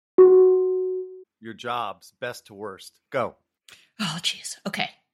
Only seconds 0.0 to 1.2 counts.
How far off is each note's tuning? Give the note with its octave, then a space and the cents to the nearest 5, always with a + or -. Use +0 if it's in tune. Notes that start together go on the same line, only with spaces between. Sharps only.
F#4 +5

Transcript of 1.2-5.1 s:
your jobs best to worst. Go. Oh, jeez. Okay.